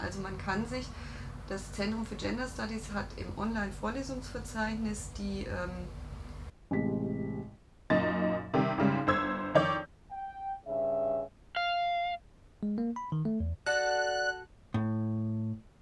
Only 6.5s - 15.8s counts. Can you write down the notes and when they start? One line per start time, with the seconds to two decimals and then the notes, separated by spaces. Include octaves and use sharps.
6.71 A1 C3 G#3 B6
7.90 F#2 A#2 D#4 D#5 A6
8.54 C3 D#3 G3
8.78 G#1 G#2 C#3 G3
9.07 G1 C5 E6 G#6
9.55 F2 D#3 C#5 D5 C#6 G6
10.11 G5
10.66 G2 C#3 E5
11.56 F5
12.63 G#3
12.78 A#3
12.96 B5
13.12 D#3
13.25 A3
13.40 E2
13.66 F#4 A4 D5 F#5 F#6
14.74 A2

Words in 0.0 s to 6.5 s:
Also man kann sich, das Zentrum für Gender Studies hat im Online-Vorlesungsverzeichnis die, ähm,